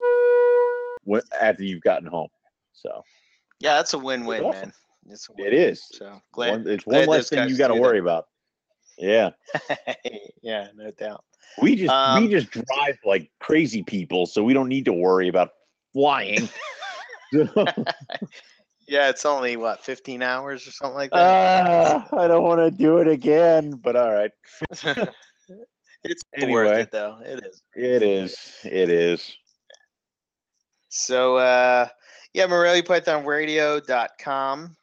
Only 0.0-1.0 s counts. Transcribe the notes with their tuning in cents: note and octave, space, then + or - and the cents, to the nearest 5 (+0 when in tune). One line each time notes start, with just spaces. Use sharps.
B4 -30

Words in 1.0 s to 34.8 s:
after you've gotten home. So Yeah, that's a win-win, awesome. man. It's a it win. is. So glad. One, it's glad one less thing you got to worry that. about. Yeah, yeah, no doubt. we just Um, we just drive like crazy people, so we don't need to worry about flying. Yeah, it's only what 15 hours or something like that. Ah, I don't want to do it again, but all right, it's worth it though. It is. it is. It is. So uh yeah, MoreliaPythonRadio.com.